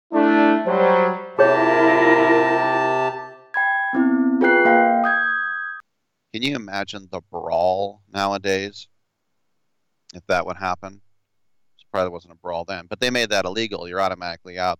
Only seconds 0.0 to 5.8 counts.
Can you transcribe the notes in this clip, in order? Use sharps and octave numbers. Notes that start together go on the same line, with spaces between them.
A3 D4 E4
F#3 G3 C5
C3 E4 F4 G4 G#4 A#4 C#5 A5
G5 B5 G#6
B3 C4 E4
F4 G#4 B4 G5 F#6 C7
A#3 F5 G5
D#6 G6 G#6